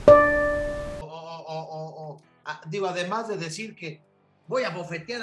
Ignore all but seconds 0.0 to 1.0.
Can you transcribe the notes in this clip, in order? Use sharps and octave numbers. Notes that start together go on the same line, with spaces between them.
D5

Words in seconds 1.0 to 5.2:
o- o- o- o- ah, digo, además de decir que voy a bofetear